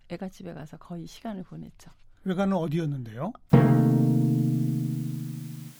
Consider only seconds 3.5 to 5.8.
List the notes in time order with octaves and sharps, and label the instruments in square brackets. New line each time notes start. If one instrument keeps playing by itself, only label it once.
[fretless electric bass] C3 D#3 A3 A#3